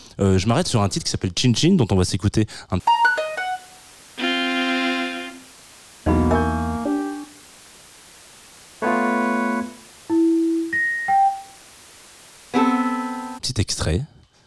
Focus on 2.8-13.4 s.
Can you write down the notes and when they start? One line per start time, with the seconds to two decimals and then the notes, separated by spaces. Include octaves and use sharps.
2.87 A#5
3.05 F#6
3.18 D#5
3.37 F#5
4.18 C4 F4
6.06 B1 E2 B2 A#3 B3 D#4 B5
6.31 A#4 E5 G#5 C#6 E6 G6
6.85 D4 G4
8.82 A3 B3 F4 B4 C#5
10.10 E4
10.73 A#6
11.08 G5
12.54 B3 C4 G#4 A4